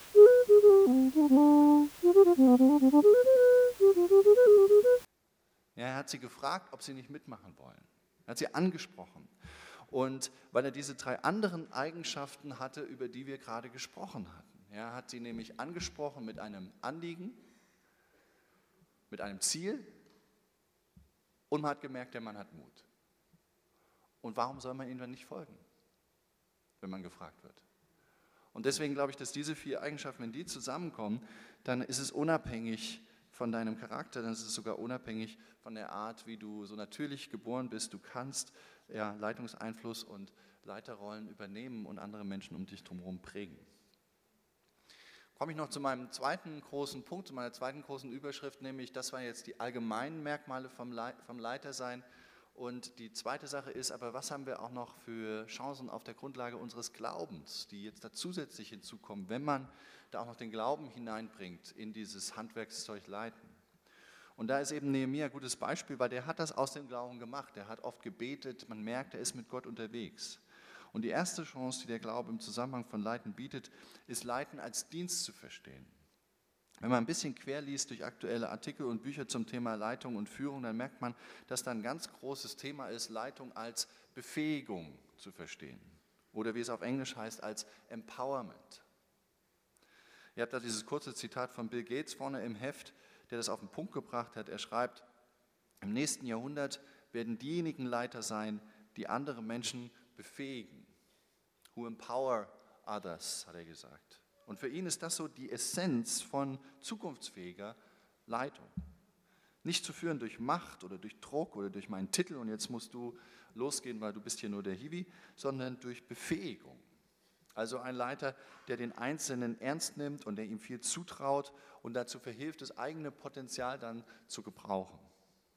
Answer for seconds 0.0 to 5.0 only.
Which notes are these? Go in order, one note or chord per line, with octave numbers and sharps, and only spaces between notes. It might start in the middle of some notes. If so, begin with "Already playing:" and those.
G#4
B4
G#4
G#4
G4
B3
C4
D#4
D4
C4
D4
F4
G4
F4
C4
B3
C4
D4
C4
D4
G#4
B4
C5
B4
G4
F4
G4
G#4
B4
G#4
G4
G#4
B4